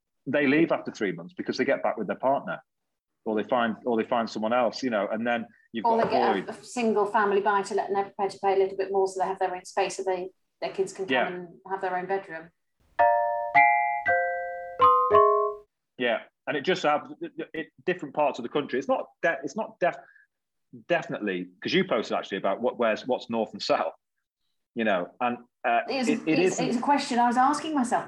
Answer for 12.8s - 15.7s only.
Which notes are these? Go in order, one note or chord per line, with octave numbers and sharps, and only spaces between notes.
D5 F5 A#5 A6
F5 G#5 B6 C7 D7
C5 F5 G6 B6
B4 C6 D#6
G#4 D#5 E5 C6 C#6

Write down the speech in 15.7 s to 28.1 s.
Yeah. And it just have it, different parts of the country. It's not de- it's not def definitely because you posted actually about what where's what's north and south you know and uh, it's, it, it it's, it's, a question i was asking myself